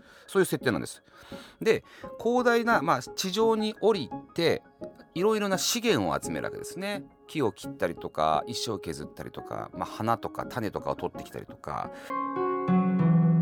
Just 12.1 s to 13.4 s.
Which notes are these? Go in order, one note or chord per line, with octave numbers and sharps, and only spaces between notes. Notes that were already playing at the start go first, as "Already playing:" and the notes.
Already playing: C#4 C5
F#4
F#3
E3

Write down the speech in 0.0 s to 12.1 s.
そういう設定なんです。で広大な、まあ、地上に降りていろいろな資源を集めるわけですね。木を切ったりとか石を削ったりとか、まあ、花とか種とかを取ってきたりとか